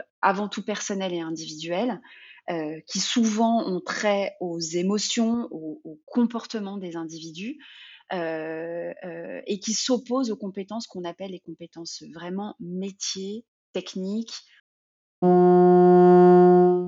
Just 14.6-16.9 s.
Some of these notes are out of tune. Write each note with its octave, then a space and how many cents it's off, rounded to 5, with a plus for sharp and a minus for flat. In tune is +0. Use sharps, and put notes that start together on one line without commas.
F3 +45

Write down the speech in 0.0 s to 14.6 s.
avant tout personnelles et individuelles, euh, qui souvent ont trait aux émotions, au, au comportement des individus, euh, euh, et qui s'opposent aux compétences qu'on appelle les compétences vraiment métiers, techniques